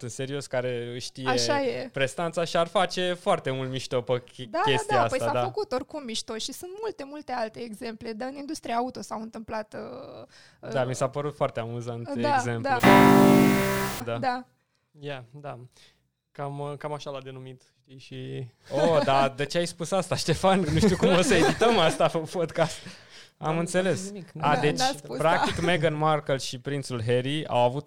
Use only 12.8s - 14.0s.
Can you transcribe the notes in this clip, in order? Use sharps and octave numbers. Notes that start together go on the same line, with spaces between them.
G1 C2 G3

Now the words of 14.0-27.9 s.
da. da. Ia, da. Cam, uh, cam așa l-a denumit, știi, și... Oh, dar de ce ai spus asta, Ștefan? Nu știu cum o să edităm asta pe podcast. Am N-am- înțeles. n-am zis nimic. A, Da, deci, n-a spus, practic, Meghan Markle și prințul Harry au avut